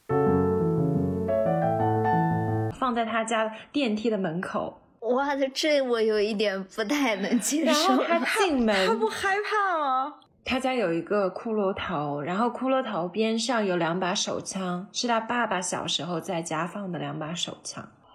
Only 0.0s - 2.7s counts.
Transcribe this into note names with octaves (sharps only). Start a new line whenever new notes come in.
C#3 F#4 A4
F#2
A3
E3
C#3
F#2
A3
A3 C#5 E5
E3 D5 F#5
A2 E5 G5
A2 F#5 A5
A3
F#5 A5
E3
A2
A2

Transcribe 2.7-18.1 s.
放在他家电梯的门口。哇，这我有一点不太能接受。然后他进门，他不害怕吗？他家有一个骷髅头，然后骷髅头边上有两把手枪，是他爸爸小时候在家放的两把手枪。